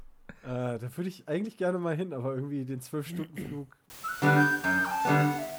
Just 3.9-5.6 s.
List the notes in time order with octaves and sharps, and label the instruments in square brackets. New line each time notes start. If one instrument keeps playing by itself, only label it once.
[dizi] E6
F#6
[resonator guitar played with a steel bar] D3 G3 B3
[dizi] G6
[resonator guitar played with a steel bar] F#2 [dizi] G6
[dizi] G5
A5
[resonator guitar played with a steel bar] D3 G3 B3
[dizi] F#5
E5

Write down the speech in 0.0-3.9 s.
da würde ich eigentlich gerne mal hin, aber irgendwie den 12-Stunden-Flug